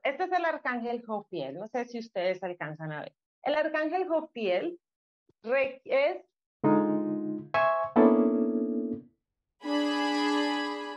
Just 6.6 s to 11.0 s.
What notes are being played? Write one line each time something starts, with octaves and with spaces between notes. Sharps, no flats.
D3 G#3 D#4 F4
C5 E5 G#5 C#6
A#3 B3 C#4 D4 E4 A4
D4 G#4 B5